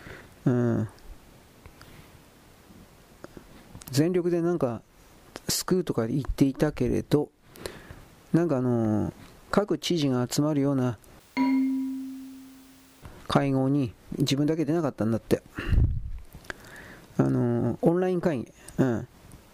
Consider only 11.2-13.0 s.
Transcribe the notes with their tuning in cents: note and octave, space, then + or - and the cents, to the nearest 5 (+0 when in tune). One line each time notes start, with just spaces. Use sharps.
C4 +20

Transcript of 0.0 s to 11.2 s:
うん、全力でなんか、救うとか言っていたけれど、なんかあのー、各知事が集まるような